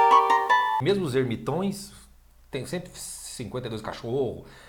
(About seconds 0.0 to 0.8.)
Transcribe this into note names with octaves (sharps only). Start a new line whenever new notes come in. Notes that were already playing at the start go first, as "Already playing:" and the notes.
Already playing: G4 A#4 D5
B5 C#6
A#5 C6
A5 B5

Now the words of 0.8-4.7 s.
mesmo os ermitões, tem sempre 52 cachorros,